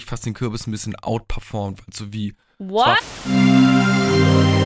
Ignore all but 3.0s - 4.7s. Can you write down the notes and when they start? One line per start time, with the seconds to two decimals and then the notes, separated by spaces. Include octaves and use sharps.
3.22 C3 G3 C4 F5
3.62 F6
4.02 G2 D#3 G3 C4 C6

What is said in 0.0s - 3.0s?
fast den Kürbis ein bisschen outperformed. So wie, es war What?